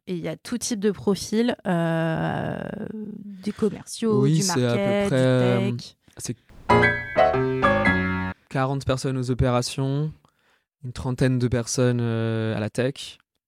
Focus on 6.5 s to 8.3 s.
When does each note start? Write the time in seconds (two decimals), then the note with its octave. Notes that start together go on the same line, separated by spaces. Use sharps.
6.69 A#1 F2 A#2 G#4 B5
6.82 G6 G#6 B6 C#7
7.16 D2 A3 C5 D#5 E5 F#5
7.33 C3
7.62 G#1 C#5 D6 G#6
7.85 F#2 G#6 B6 C7